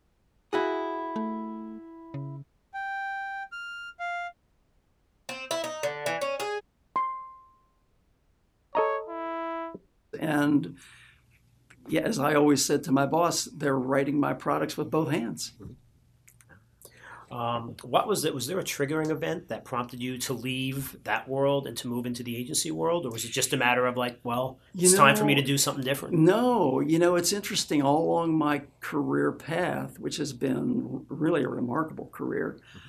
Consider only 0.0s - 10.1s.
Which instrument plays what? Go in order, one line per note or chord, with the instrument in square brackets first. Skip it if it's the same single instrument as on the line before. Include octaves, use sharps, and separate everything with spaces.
[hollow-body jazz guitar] E4 F#4 G#4
[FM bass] A3
C#3
[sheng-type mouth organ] G5
F6
F5
[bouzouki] C4
E4
D#4
D3
E3
C#4
G#4
[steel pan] C6
[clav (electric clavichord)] A4 D#5 A#5 [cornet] C#5
[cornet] E4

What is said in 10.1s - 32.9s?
And yeah, as I always said to my boss, they're writing my products with both hands. Um, what was it? Was there a triggering event that prompted you to leave that world and to move into the agency world, or was it just a matter of like, well, it's know, time for me to do something different? No, you know, it's interesting. All along my career path, which has been really a remarkable career,